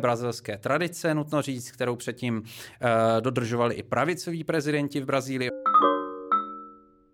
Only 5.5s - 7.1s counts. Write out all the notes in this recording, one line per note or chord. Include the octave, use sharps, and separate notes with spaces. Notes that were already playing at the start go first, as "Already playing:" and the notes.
Already playing: D4 C5
E6
D#6
D4 F#4 A#4 C#5 D6
E6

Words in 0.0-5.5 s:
brazilské tradice, nutno říct, kterou předtím eh, dodržovali i pravicoví prezidenti v Brazílii.